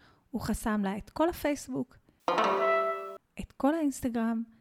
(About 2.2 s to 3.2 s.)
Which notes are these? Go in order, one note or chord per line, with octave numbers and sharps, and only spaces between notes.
F3
A3
G3
E5